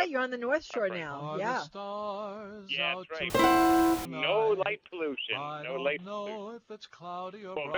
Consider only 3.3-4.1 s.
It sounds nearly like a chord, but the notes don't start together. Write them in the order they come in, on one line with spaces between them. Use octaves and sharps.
C5 E4 F#5